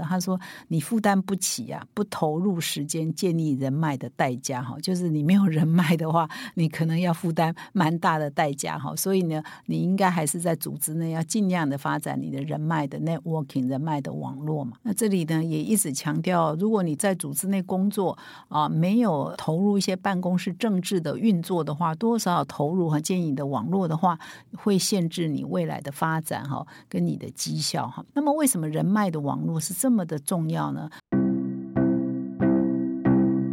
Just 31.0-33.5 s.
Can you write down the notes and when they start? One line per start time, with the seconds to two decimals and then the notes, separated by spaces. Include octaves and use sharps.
31.12 C3 G3 C4 E4
31.76 C3 G3 C4 E4
32.40 C3 G3 C4 E4
33.05 C3 G3 C4 E4